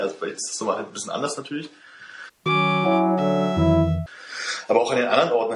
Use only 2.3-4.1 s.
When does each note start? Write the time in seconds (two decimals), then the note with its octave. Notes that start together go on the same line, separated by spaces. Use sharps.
2.46 D#3 F#3 C#4 F#4 D6
2.85 E4 C#5 F#5 G#5
3.18 D3 E5
3.56 F2 D#3 E3 E4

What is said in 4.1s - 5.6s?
Aber auch an den anderen Orten.